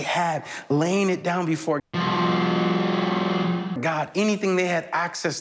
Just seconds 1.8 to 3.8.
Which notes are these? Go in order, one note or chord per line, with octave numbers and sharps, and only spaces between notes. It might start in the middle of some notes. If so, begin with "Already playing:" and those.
F3 G3